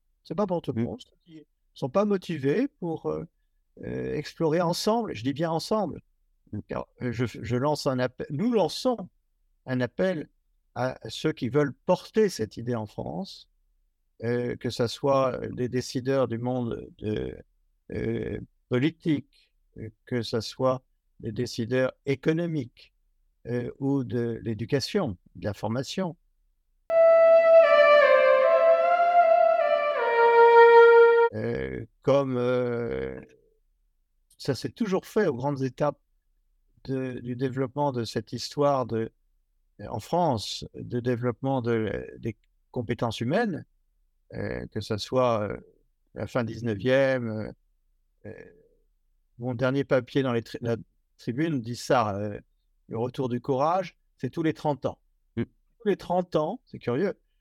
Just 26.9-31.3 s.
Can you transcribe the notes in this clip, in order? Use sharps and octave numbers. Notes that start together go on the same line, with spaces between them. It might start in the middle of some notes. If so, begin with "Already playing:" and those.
Already playing: E5
D5
C5
E5
F5
E5
D5
A#4